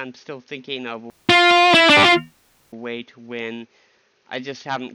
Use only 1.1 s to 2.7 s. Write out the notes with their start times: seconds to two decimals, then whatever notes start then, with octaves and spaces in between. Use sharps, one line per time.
1.30 F4
1.74 E4
1.90 D4
1.97 G4
2.04 F4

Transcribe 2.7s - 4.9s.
way to win. I just haven't